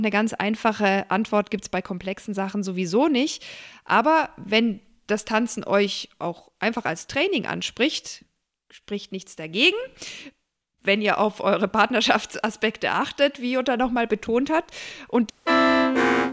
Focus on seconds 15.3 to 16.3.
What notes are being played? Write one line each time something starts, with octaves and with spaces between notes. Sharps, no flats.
C4 D4 E4
E2 A#2